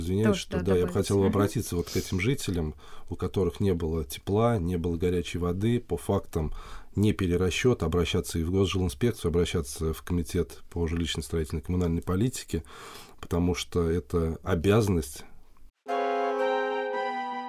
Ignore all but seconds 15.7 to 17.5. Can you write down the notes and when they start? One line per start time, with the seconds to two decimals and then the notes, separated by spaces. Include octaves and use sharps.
15.88 C4 G#4 B4 C#5 F5
16.39 C5 G5 A#5
16.92 B3 G5 B5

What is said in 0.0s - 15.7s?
извиняюсь, Тоже, что да, да я бы хотел бы обратиться вот к этим жителям, у которых не было тепла, не было горячей воды, по фактам не перерасчет, обращаться и в Госжилинспекцию, обращаться в Комитет по жилищно-строительной коммунальной политике, потому что это обязанность